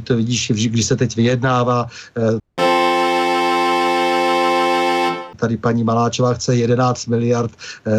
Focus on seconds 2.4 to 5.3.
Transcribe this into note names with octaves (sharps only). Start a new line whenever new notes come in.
F3 C4 A4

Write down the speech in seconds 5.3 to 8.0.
tady paní Maláčová chce 11 miliard,